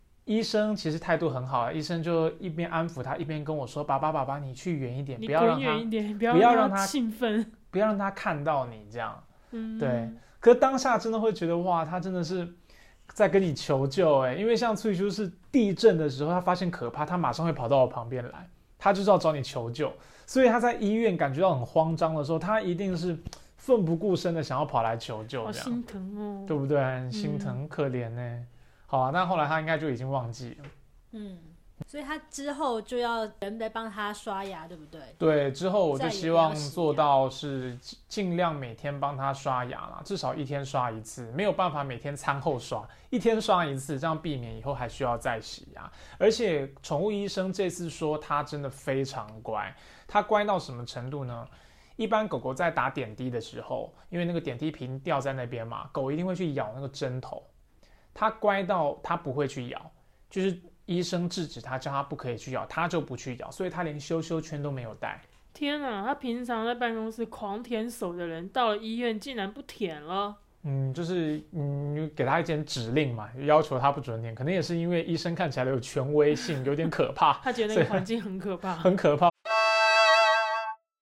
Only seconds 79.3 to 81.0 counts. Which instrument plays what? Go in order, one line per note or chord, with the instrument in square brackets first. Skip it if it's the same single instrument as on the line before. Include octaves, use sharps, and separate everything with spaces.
[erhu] E5 [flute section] A5 C#6 G6